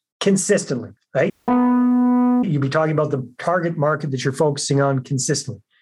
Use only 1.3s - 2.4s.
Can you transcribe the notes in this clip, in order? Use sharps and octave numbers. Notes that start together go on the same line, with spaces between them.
B3